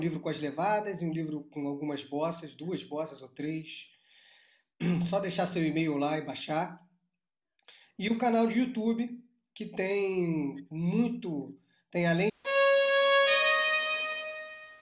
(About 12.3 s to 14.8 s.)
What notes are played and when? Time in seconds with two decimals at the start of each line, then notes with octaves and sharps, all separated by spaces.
12.46 C#5
12.87 C#5
13.28 D#5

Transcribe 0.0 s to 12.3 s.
livro com as levadas e um livro com algumas bossas, duas bossas ou três. Só deixar seu e-mail lá e baixar. E o canal de YouTube, que tem muito. Tem, além